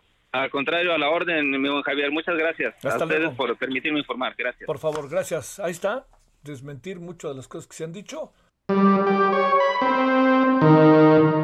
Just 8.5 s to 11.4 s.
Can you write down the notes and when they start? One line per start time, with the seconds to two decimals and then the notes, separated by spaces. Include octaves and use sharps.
8.69 G3
9.07 G4
9.33 C#5
9.60 B5
9.82 C4
10.61 D#3